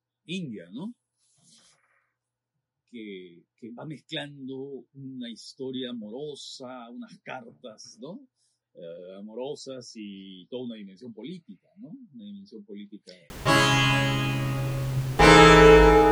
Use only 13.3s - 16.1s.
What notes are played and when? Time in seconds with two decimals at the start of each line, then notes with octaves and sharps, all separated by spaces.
13.45 C3 G#3 C#4 E4
15.19 G#1 E3 A#3 C4 D#4 G#4 A4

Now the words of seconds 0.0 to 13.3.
india, ¿no? Que, que va mezclando una historia amorosa, unas cartas, ¿no? Eh, amorosas y toda una dimensión política, ¿no? Una dimensión política.